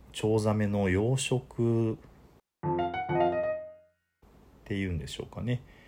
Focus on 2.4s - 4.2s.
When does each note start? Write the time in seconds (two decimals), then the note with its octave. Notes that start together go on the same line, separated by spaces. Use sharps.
2.63 F2 F3
2.79 F5
2.94 F#5
3.09 F2 F3 F#5
3.15 D#5
3.20 F5
3.32 D#5
3.43 D#5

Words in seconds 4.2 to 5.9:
ていうんでしょうかね